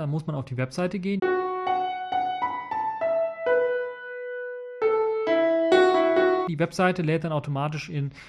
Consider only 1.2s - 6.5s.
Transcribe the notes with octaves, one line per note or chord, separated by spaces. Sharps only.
F#4
F#5
F#5
B5
A5
E5
B4
A4
E4
F#4
E4
F#4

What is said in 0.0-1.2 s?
Da muss man auf die Webseite gehen.